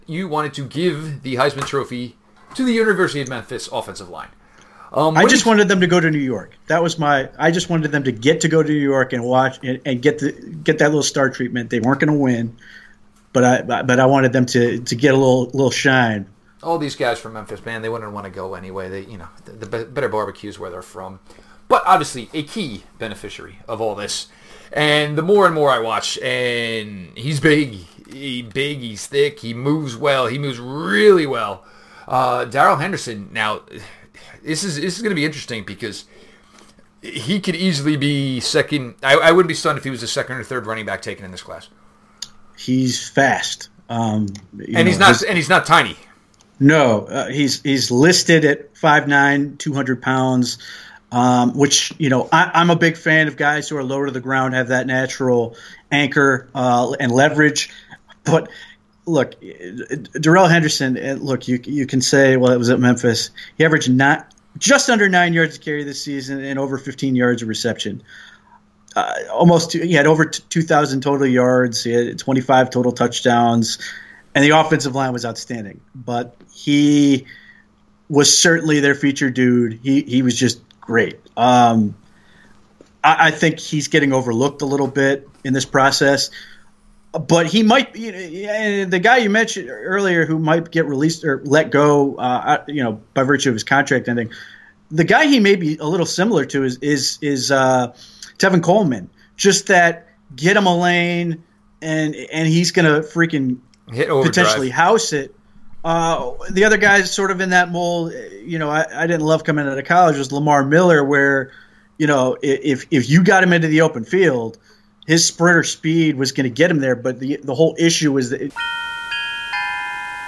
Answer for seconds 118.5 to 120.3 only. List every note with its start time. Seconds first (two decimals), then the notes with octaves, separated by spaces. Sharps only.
118.56 A#5 F6 F#6 A#6 D#7 G7
119.11 G#6 D#7 F7 G7
119.53 G#5 B5 G6 A6 C7 D#7